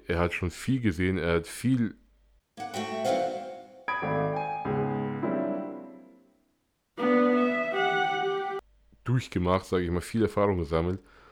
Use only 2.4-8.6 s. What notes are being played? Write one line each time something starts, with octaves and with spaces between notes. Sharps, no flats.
A#3 F#5
A3 F#4 E5 G5
G2 E3 B3 C4 F5 F#5
B5 D#6 G#6 D7
G#1 A3 D5 F5
G5 G#5
C#2 G#2 G#3 B3
F#3 G3 A#3 C4 D4 E4
B3 D4
E5
G4 F#5
G4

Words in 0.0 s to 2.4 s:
Er hat schon viel gesehen, er hat viel